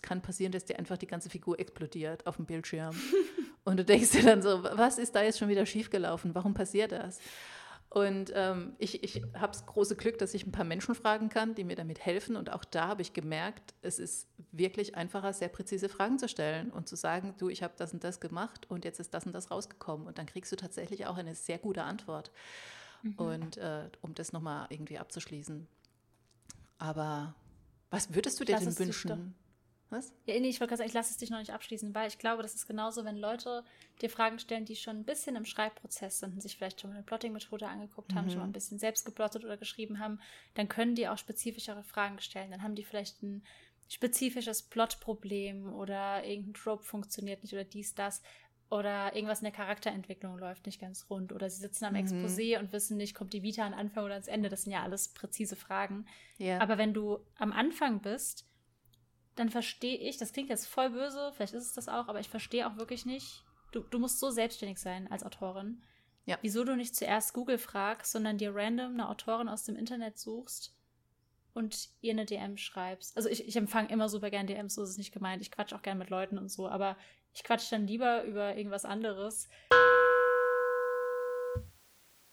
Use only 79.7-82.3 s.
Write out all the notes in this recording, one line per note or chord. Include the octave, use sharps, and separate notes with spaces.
B4 C6 E6 F#6 G#6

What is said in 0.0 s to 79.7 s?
kann passieren, dass dir einfach die ganze Figur explodiert auf dem Bildschirm. und du denkst dir dann so, was ist da jetzt schon wieder schiefgelaufen? Warum passiert das? Und ähm, ich, ich habe das große Glück, dass ich ein paar Menschen fragen kann, die mir damit helfen. Und auch da habe ich gemerkt, es ist wirklich einfacher, sehr präzise Fragen zu stellen und zu sagen, du, ich habe das und das gemacht und jetzt ist das und das rausgekommen. Und dann kriegst du tatsächlich auch eine sehr gute Antwort. Mhm. Und äh, um das nochmal irgendwie abzuschließen. Aber was würdest du dir denn wünschen? Was? Ja, nee, ich wollte gerade sagen, ich lasse es dich noch nicht abschließen, weil ich glaube, das ist genauso, wenn Leute dir Fragen stellen, die schon ein bisschen im Schreibprozess sind und sich vielleicht schon mal eine Plotting-Methode angeguckt haben, mhm. schon mal ein bisschen selbst geplottet oder geschrieben haben, dann können die auch spezifischere Fragen stellen. Dann haben die vielleicht ein spezifisches Plotproblem oder irgendein Trope funktioniert nicht oder dies, das oder irgendwas in der Charakterentwicklung läuft nicht ganz rund oder sie sitzen am mhm. Exposé und wissen nicht, kommt die Vita an Anfang oder ans Ende. Das sind ja alles präzise Fragen. Yeah. Aber wenn du am Anfang bist, dann verstehe ich, das klingt jetzt voll böse, vielleicht ist es das auch, aber ich verstehe auch wirklich nicht, du, du musst so selbstständig sein als Autorin. Ja. Wieso du nicht zuerst Google fragst, sondern dir random eine Autorin aus dem Internet suchst und ihr eine DM schreibst. Also ich, ich empfange immer super gern DMs, so ist es nicht gemeint. Ich quatsch auch gern mit Leuten und so, aber ich quatsch dann lieber über irgendwas anderes,